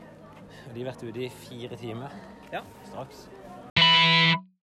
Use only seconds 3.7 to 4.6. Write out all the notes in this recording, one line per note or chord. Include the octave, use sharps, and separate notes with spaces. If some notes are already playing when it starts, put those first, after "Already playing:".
E3 B5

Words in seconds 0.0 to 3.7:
Og De har vært ute i fire timer Ja. straks.